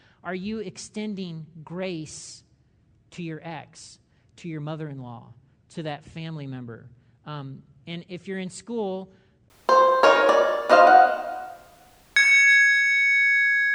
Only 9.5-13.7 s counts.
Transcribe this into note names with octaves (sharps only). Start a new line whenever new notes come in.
C5
D#4 A#4 C#5
D5
D4 D#4 C5 D#5 F5
F#5
G#6 C#7